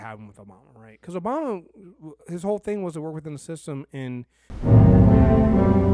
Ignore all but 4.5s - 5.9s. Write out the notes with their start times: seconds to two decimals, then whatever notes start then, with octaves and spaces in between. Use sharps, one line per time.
4.64 B1 F#2 A2 C3 D#3 F#3
5.04 D#2 C3 A3 C4
5.52 F#2 B2 G3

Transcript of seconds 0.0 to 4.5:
happened with Obama, right? Because Obama, his whole thing was to work within the system and